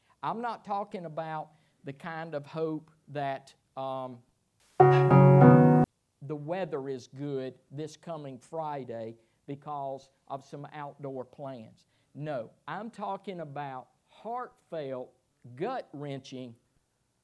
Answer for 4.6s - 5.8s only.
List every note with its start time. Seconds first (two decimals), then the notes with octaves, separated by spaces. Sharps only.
4.80 C#3 F#4
5.10 C#3 F#3
5.41 D#3 B3